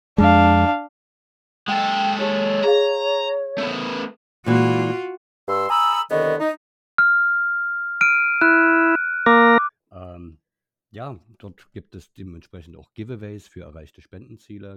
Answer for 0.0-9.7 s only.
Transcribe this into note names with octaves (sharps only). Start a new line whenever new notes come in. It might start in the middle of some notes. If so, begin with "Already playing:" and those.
F2 G#3 D4 F5
G#3 A4 D#5 F#5 G5
D#4 G4 C#5 A5
G#4 D#5 F5 A#5
A3 B3
A#2 E3 G#3 F4 F#4
G2 C6 E6
G#5 A#5 B5 D#6 E6
C2 D3 D#3 B3 C#5 D#5
D#4
F6
F6 D7 D#7
E4 F#6
A#3 A#4 D6